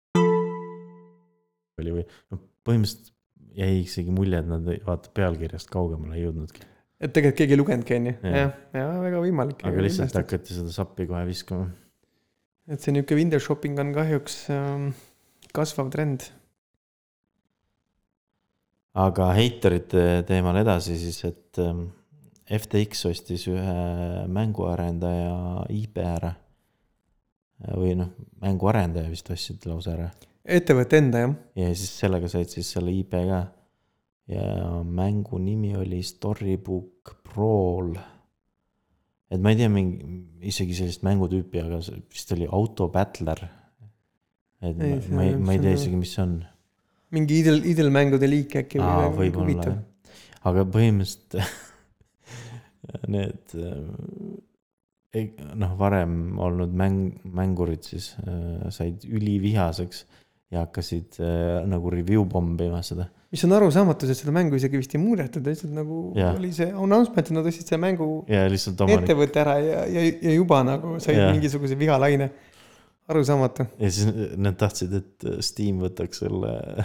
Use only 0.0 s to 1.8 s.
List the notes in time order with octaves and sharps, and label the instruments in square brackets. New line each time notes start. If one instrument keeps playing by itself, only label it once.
[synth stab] F3 A4 B5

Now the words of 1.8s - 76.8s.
oli või noh, põhimõtteliselt jäi isegi mulje, et nad vaata pealkirjast kaugemale ei jõudnudki. et tegelikult keegi ei lugenudki, onju. Jah, ja väga võimalik. aga lihtsalt. hakati seda sappi kohe viskama. et see niuke window shopping on kahjuks ähm, kasvav trend. aga heiterite teemal edasi siis, et ähm, FTX ostis ühe mänguarendaja IP ära. või noh, mänguarendaja vist ostsid lausa ära ettevõtte enda jah. ja siis sellega said siis selle IP ka. ja mängu nimi oli Storybook Brawl. et ma ei tea mingi, isegi sellist mängutüüpi, aga see vist oli Auto Battler. et ma, Ei, see ma ei, ma ei tea isegi, mis see on. mingi idel, idelmängude liik äkki. aa, võib-olla jah. aga põhimõtteliselt need eh, noh, varem olnud mäng, mängurid siis äh, said ülivihaseks ja hakkasid äh, nagu review pommima seda. mis on arusaamatu, sest seda mängu isegi vist ei muudetud, lihtsalt nagu Jah. oli see announcement, et nad ostsid selle mängu ja ettevõtte ära ja, ja, ja juba nagu said Jah. mingisuguse vihalaine. arusaamatu. ja siis nad tahtsid, et Steam võtaks selle,